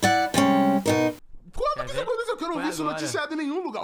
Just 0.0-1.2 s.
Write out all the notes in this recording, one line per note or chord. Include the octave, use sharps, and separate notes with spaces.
E4 D5 F#5
C3 G3 G#3 C#4
B2 D#4 A#4